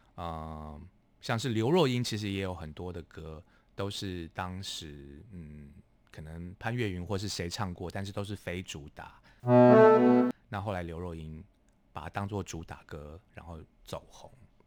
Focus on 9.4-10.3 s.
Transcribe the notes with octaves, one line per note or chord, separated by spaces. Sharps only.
B2
A3
B2